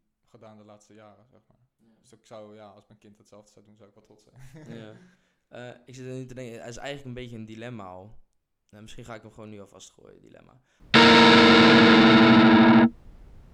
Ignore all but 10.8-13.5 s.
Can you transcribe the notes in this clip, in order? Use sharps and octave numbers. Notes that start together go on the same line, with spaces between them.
A3 A#3 D#4 E4 A#4